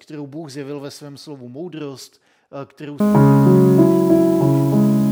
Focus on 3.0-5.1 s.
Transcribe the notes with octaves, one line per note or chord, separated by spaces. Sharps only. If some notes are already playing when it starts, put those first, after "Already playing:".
Already playing: G#3
C#3
F#3
E4
E4
C#3
G#3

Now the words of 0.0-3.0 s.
kterou Bůh zjevil ve svém slovu. Moudrost, eh, kterou